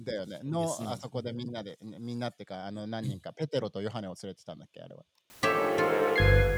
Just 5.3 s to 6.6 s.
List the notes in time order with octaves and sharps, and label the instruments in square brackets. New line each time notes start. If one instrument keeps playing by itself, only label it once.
[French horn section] G#2 D#3 F3 [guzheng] G4 C#5 E5 [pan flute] A4
[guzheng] F4
[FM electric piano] G1 G#6 C7 [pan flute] B4